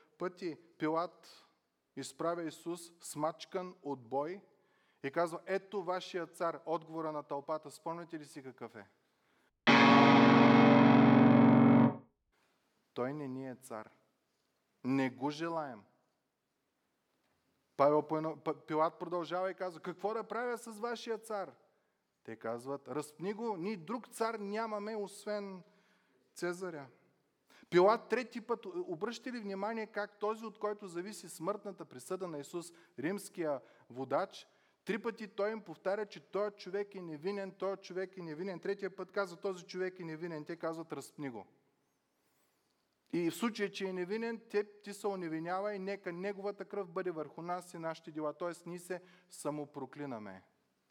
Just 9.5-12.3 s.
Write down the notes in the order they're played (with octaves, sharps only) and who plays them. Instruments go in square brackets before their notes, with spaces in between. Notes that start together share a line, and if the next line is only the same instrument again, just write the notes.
[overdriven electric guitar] A#2 C#3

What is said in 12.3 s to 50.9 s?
Той не ни е цар. Не го желаем. Павел Пилат продължава и казва, какво да правя с вашия цар? Те казват, разпни го, ние друг цар нямаме, освен Цезаря. Пилат трети път, обръщате ли внимание как този, от който зависи смъртната присъда на Исус, римския водач, три пъти той им повтаря, че този човек е невинен, този човек е невинен. Третия път казва, този човек е невинен. Те казват, разпни го. И в случай, че е невинен, те, ти се оневинява и нека неговата кръв бъде върху нас и нашите дела. Тоест, ние се самопроклинаме.